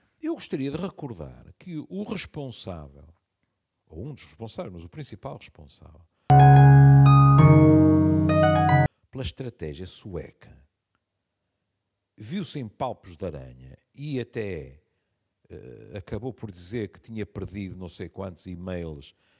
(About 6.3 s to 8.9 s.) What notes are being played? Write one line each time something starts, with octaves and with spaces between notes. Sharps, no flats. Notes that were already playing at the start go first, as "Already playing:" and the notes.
Already playing: C#2 C#3 F#5
G#5
G#5
D#6
F#2 D#3 C#6
D#5
F#5
G#5
C#3 B5